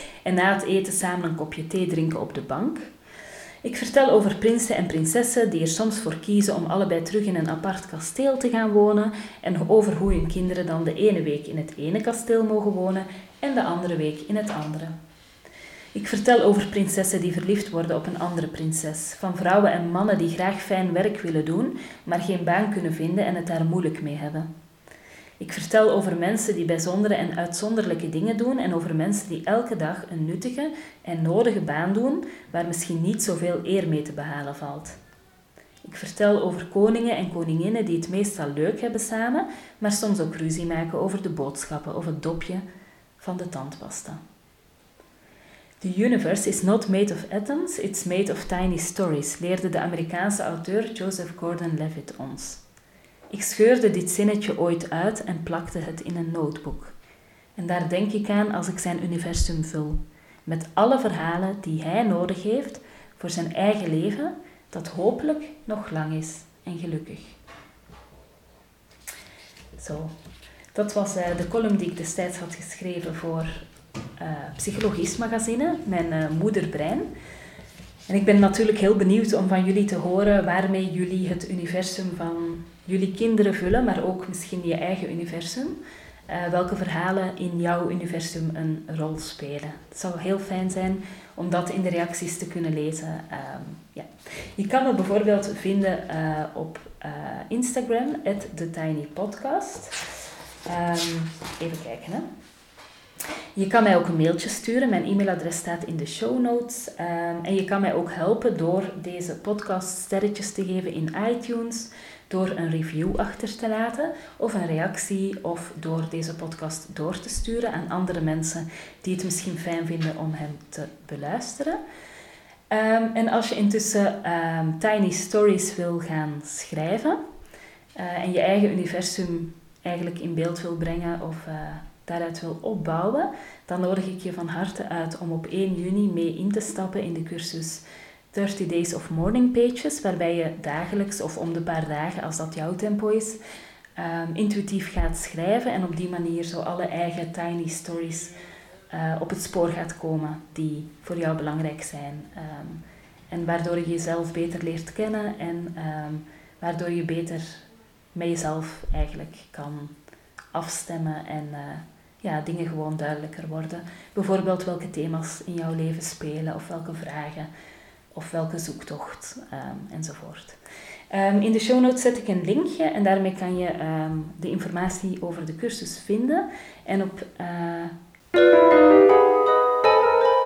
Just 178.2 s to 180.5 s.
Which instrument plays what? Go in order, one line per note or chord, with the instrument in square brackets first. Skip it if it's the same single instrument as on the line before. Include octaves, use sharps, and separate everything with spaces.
[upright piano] F4 [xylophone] B4 D5 F5
[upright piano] E4
[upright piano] D#4 [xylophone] B4 D5 F5
[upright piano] G4
[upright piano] G#4 [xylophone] B4 D#5 F#5 B5 D#6
[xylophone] B4 D#5 F#5 B5 D#6
[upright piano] A4 [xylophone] C5 D#5 G#5 B5
[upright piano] A#4
[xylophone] C5 D#5 G#5 B5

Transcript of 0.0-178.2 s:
en na het eten samen een kopje thee drinken op de bank. Ik vertel over prinsen en prinsessen die er soms voor kiezen om allebei terug in een apart kasteel te gaan wonen en over hoe hun kinderen dan de ene week in het ene kasteel mogen wonen en de andere week in het andere. Ik vertel over prinsessen die verliefd worden op een andere prinses, van vrouwen en mannen die graag fijn werk willen doen, maar geen baan kunnen vinden en het daar moeilijk mee hebben. Ik vertel over mensen die bijzondere en uitzonderlijke dingen doen en over mensen die elke dag een nuttige en nodige baan doen waar misschien niet zoveel eer mee te behalen valt. Ik vertel over koningen en koninginnen die het meestal leuk hebben samen, maar soms ook ruzie maken over de boodschappen of het dopje van de tandpasta. The universe is not made of atoms, it's made of tiny stories, leerde de Amerikaanse auteur Joseph Gordon-Levitt ons. Ik scheurde dit zinnetje ooit uit en plakte het in een notebook. En daar denk ik aan als ik zijn universum vul, met alle verhalen die hij nodig heeft voor zijn eigen leven, dat hopelijk nog lang is en gelukkig. Zo, dat was uh, de column die ik destijds had geschreven voor uh, Magazine, mijn uh, moederbrein. En ik ben natuurlijk heel benieuwd om van jullie te horen waarmee jullie het universum van jullie kinderen vullen, maar ook misschien je eigen universum. Uh, welke verhalen in jouw universum een rol spelen. Het zou heel fijn zijn om dat in de reacties te kunnen lezen. Um, ja. Je kan me bijvoorbeeld vinden uh, op uh, Instagram, TheTinyPodcast. Um, even kijken. Hè. Je kan mij ook een mailtje sturen. Mijn e-mailadres staat in de show notes. Um, en je kan mij ook helpen door deze podcast sterretjes te geven in iTunes door een review achter te laten of een reactie of door deze podcast door te sturen aan andere mensen die het misschien fijn vinden om hem te beluisteren. Um, en als je intussen um, tiny stories wil gaan schrijven uh, en je eigen universum eigenlijk in beeld wil brengen of uh, daaruit wil opbouwen, dan nodig ik je van harte uit om op 1 juni mee in te stappen in de cursus 30 Days of Morning Pages, waarbij je dagelijks of om de paar dagen, als dat jouw tempo is, um, intuïtief gaat schrijven en op die manier zo alle eigen tiny stories uh, op het spoor gaat komen die voor jou belangrijk zijn. Um, en waardoor je jezelf beter leert kennen en um, waardoor je beter met jezelf eigenlijk kan afstemmen en uh, ja, dingen gewoon duidelijker worden. Bijvoorbeeld welke thema's in jouw leven spelen of welke vragen of welke zoektocht um, enzovoort. Um, in de show notes zet ik een linkje en daarmee kan je um, de informatie over de cursus vinden. En op uh,